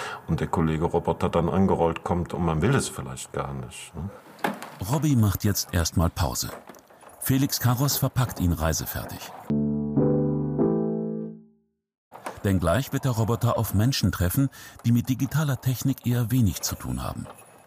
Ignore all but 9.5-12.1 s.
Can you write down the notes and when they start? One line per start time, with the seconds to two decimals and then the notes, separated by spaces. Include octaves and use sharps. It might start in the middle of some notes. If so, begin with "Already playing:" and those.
Already playing: D2 D3 A3
9.96 D2 D3 B3 G4 B4
10.58 E3 A3 E4 G4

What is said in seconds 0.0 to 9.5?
und der Kollege Roboter dann angerollt kommt und man will es vielleicht gar nicht. Ne? Robbie macht jetzt erstmal Pause. Felix Karos verpackt ihn reisefertig.